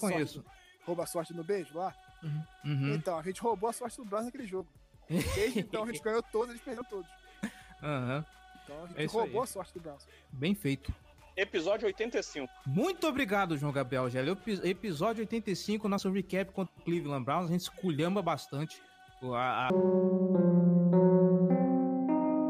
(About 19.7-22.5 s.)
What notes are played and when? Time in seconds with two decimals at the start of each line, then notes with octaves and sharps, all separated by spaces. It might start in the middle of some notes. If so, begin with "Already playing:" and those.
Already playing: F#3 G3
20.35 F3
20.92 F#3
21.50 C4
22.09 D#4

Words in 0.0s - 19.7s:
a sorte conheço. do- rouba a sorte no beijo lá? Uhum. Então, a gente roubou a sorte do Browns naquele jogo. Desde então a gente ganhou todos, eles perderam todos. Aham. Então a gente É roubou aí. a sorte do Browns. Bem feito. Episódio 85. Muito obrigado, João Gabriel Gelli. Epi- Episódio 85, nosso recap contra o Cleveland Browns. A gente esculhamba bastante a,